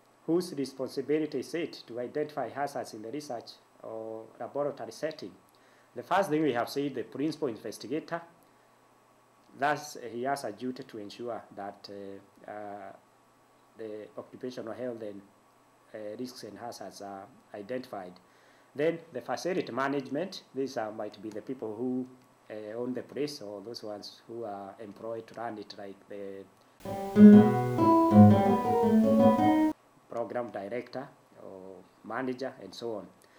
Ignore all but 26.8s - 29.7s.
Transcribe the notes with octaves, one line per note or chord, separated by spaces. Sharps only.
G3
G#3
B2
E4
G#2
G3
B3
A#4
A3
C#4
B3
D#4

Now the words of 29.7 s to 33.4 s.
program director or manager and so on.